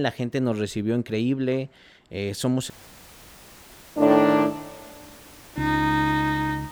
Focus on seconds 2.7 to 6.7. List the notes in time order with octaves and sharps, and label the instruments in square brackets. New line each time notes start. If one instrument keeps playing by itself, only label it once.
[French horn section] A2 D#3 D4
[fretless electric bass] C#2 [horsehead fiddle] D#4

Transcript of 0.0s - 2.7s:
la gente nos recibió increíble. eh, somos